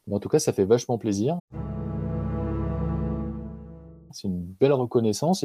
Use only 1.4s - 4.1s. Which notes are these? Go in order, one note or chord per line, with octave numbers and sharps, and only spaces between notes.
C#2 G#2 E3 A3